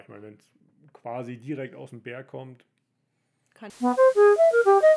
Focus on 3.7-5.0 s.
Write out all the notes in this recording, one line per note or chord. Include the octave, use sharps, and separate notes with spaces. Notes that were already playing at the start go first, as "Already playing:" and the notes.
B3
C5
G#4
E5
A#4
G4
D#5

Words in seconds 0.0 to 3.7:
ich meine, wenn es quasi direkt aus dem Berg kommt. Kann